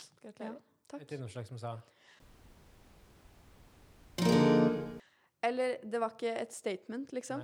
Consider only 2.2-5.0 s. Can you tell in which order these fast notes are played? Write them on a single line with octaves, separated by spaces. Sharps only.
F3 D#4 A#3 G#4 D3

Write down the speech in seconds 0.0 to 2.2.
Ja, Et gjennomslag som sa